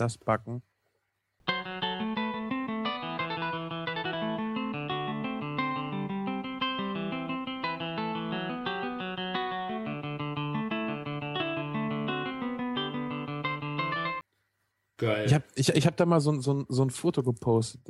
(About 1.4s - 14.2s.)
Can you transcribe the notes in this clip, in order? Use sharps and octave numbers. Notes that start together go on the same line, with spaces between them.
F#3 C5
F#3
F#3 A4
A3
A3 B4
A3
C4
A3
B3 D5
E3
E3 C5
A4
E3
B4
E3
E3
E3 B4
A4
E3 F#4
E4
A3
A3
C4
D3
D3 F#4
A3
C4
D3
C4 C5
D3
G3
G3
C4
C4
C4 C5
G3
E3
C4
C4
C4
E3 B4
E3
A3 A4
E3
F#3
B3
F#3 G4
B3
F#3
F#3
B3 F#4
F#3
A3
D3
D3
D3
D3
A3
A3 E4
D3
D3
D3
F#4
D3 E4
D3
A3
D3
C4 F#4
C4
B3
B3
D3 G4
B3
D3
D3
D3 C5
D3
E3 C5
E3 D5
C5